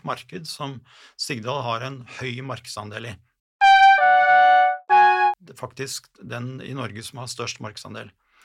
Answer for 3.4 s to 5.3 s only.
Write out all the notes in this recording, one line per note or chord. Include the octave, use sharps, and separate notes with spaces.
G5
D5 F#5
F#4 G#5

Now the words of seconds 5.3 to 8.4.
Faktisk den i Norge som har størst markedsandel.